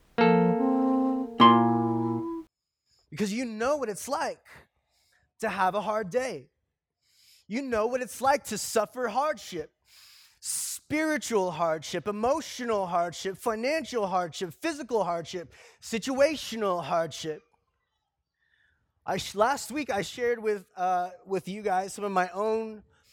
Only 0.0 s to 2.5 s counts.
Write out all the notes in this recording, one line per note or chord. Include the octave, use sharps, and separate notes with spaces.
F3 A#3 A4
C4
A#2 E4 C6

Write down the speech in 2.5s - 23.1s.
Because you know what it's like to have a hard day. You know what it's like to suffer hardship spiritual hardship, emotional hardship, financial hardship, physical hardship, situational hardship. I, last week, I shared with, uh, with you guys some of my own